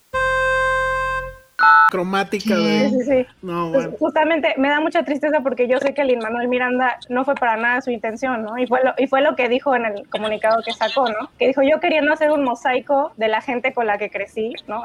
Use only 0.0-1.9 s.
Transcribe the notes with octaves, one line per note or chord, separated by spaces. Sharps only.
F1 C5
A5 E6 F#6